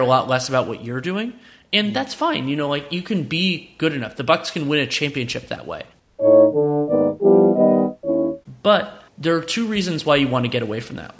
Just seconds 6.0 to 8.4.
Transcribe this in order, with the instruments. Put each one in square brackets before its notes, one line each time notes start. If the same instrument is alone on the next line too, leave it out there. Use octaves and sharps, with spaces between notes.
[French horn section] A2 D#4 C#5
D3
D#2 G#2 D#3 B3 A#4 D5
F3 G3 B3 E4 G4
D#3 G3 B3 B4 D#5
D#2 C#4 E4 C#5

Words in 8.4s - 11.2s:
But there are two reasons why you want to get away from that.